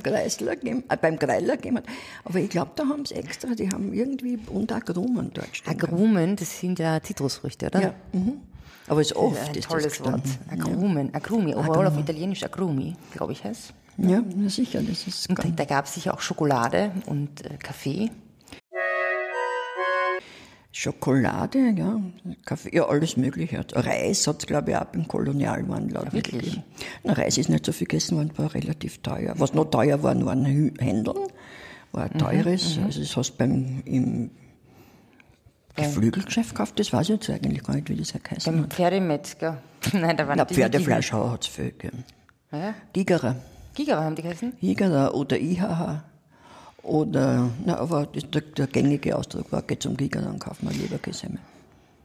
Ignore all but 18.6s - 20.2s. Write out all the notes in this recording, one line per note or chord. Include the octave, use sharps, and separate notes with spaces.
F#4 C#5 D#5 E5
B4 A#5 G6
F#4 C#5 F#5 C6